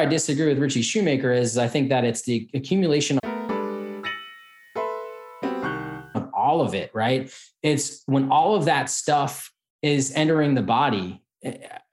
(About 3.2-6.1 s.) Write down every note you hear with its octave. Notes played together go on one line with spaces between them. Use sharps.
A3 B3 A#4
G3 G#3 D4 A4 B4 D5
E6 A6 A#6 C#7 D#7 F#7
A4 B4 E5 C6
G3 B3 C4 F#4
C2 D#3 C#6 F#6 G6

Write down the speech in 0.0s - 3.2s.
disagree with Ritchie Shoemaker is i think that it's the accumulation